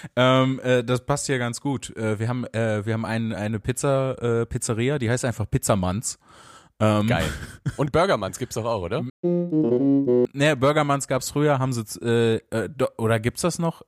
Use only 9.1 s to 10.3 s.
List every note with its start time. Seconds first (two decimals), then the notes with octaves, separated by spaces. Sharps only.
9.24 F3
9.51 D#3
9.63 A#2
9.71 B2
9.79 C#3
10.07 B2